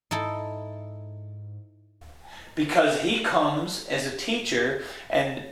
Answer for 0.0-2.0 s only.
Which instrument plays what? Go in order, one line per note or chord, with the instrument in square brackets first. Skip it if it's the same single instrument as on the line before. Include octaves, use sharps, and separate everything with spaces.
[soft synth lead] G#2 [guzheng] D#4 E4 A4